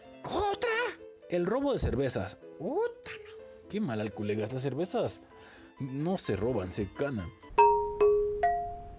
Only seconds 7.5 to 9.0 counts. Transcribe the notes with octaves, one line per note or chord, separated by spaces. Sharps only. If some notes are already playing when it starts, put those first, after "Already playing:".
G#4 A#5
G#4
F5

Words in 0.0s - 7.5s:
¿Otra? El robo de cervezas. Puta, Qué mal, colegas. Las cervezas no se roban, se ganan.